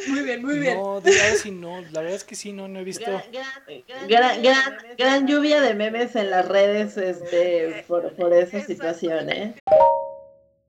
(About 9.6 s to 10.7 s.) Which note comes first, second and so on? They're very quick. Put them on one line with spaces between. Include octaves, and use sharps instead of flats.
G5 D#5 C#5 A#5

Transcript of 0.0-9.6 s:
Muy bien, muy bien. No, de verdad sí no, la verdad es que sí, no, no he visto. Gran, gran, gran, lluvia de memes en las redes este, por, por esa situación, ¿eh?